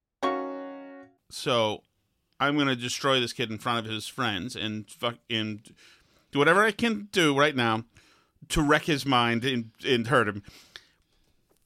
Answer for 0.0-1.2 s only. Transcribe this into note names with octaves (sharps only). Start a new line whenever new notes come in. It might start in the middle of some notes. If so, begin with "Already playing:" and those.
D#3 F#3 C#4 F#4 F5 C#6